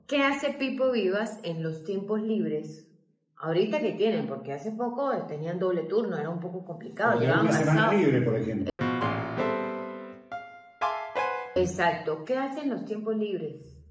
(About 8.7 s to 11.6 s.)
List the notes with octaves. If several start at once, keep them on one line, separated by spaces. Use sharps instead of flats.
B2 F3
A1 A#2 C6
G3 B3 C4 A4 C5 E5
F5
E5 F5 G#5 A5 C6 D6
B4 C5 F#5 G#5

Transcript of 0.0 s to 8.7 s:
¿Qué hace Pipo Vivas en los tiempos libres? Ahorita que tienen, porque hace poco tenían doble turno, era un poco complicado. Llevaban una semana libre, por ejemplo.